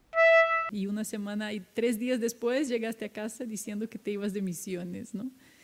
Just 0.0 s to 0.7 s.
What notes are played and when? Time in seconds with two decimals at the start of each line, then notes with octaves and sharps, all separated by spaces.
0.16 E5